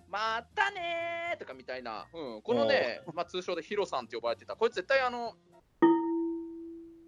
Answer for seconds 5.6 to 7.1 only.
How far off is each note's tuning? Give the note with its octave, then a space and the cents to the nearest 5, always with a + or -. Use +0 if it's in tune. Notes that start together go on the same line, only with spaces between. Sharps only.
E4 +10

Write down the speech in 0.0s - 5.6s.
またねとかみたいな、うん、このね、まあ、通称でヒロさんって呼ばれてた、これ絶対あの、